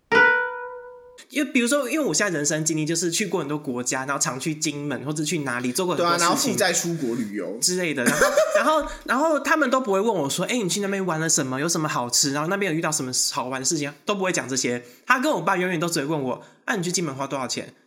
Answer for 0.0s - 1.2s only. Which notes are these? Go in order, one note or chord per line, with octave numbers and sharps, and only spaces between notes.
A#4 B4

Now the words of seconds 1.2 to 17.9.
因为比如说，因为我现在人生经历就是去过很多国家，然后常去金门或者去哪里做过很对啊，然后多事情。负债出国旅游，之类的，然后， 然后，然后他们都不会问我说：“哎、你去那边玩了什么？有什么好吃？然后那边有遇到什么好玩的事情？”都不会讲这些。他跟我爸永远都只会问我：“啊，你去金门花多少钱？